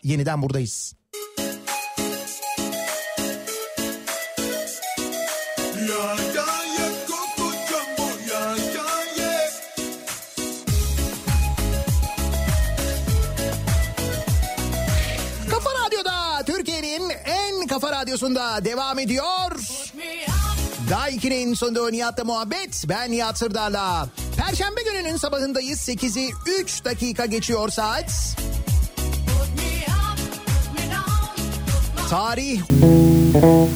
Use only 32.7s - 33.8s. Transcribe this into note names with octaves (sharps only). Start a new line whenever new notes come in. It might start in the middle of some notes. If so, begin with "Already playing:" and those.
Already playing: E2 C#3
E3
D3
E3